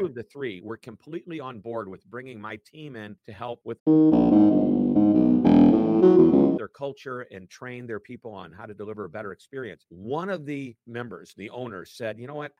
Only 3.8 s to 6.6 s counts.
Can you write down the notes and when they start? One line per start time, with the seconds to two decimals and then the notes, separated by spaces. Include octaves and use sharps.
3.86 D#3
4.12 A#1
4.31 G#2
4.51 G1
4.95 G#2
5.14 B1
5.44 E1
5.72 A2
6.02 F#3
6.18 E2
6.32 C#2